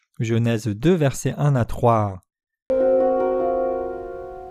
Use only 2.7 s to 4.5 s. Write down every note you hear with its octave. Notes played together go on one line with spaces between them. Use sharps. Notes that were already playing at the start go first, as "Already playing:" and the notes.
Already playing: C4 A#4
F#4
F#4
A#4
F4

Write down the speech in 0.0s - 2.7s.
Genèse 2, versets 1 à 3.